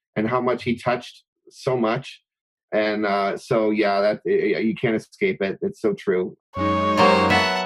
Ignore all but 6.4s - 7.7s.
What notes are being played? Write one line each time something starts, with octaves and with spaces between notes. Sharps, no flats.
F#2 G#3 D#4 C#5
F#3 A#3 F4 G4 C5
B3 E5 F#5 A5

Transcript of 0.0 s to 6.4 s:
and how much he touched so much. And uh, so, yeah, that you can't escape it. It's so true.